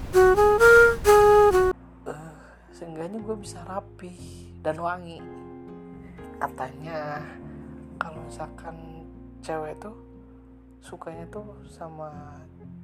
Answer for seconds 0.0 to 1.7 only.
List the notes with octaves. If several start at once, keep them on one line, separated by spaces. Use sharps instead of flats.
F#4
G#4
A#4
G#4
F#4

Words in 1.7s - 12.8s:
uh, seenggaknya gue bisa rapi dan wangi. Katanya kalau misalkan cewek tuh sukanya tuh sama